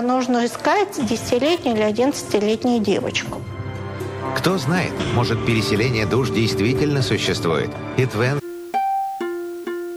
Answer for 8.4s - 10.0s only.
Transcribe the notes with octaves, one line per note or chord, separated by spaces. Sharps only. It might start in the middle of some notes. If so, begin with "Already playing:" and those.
Already playing: F4
G5
F4
F4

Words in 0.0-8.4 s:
нужно искать 10-летнюю или 11-летнюю девочку. Кто знает, может переселение душ действительно существует, и Твен